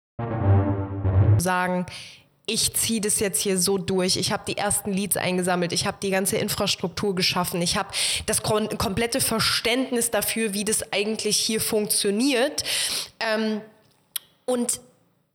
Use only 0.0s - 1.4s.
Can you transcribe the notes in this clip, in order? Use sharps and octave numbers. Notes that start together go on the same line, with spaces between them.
A#2
A2
G2
F#2
G2
A2